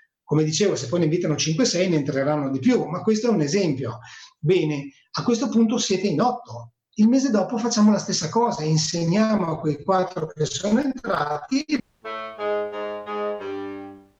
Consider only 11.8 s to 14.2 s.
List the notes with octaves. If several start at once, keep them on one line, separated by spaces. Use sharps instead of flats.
A2 A3
G#2 G#3
G#2 G#3
G#2 G#3
G2 G3